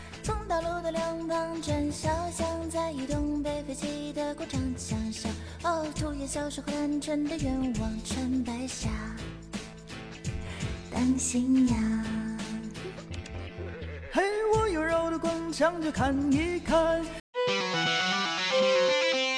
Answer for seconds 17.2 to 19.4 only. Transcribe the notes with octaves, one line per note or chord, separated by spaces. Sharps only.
B4
G3
F#3
E3 F#5
E3
F#3
G3
E3
F#3
G3 C5
G3
F#3
D4
E4
C4